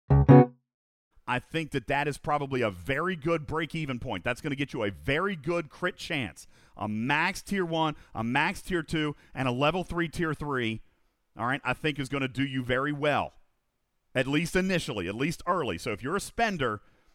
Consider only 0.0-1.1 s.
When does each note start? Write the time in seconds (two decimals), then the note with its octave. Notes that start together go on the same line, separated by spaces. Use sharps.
0.10 C#2
0.29 C#3 B3 F#4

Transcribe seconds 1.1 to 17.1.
I think that that is probably a very good break even point. That's going to get you a very good crit chance. A max tier one, a max tier two, and a level three tier three. All right, I think is going to do you very well, at least initially, at least early. So if you're a spender,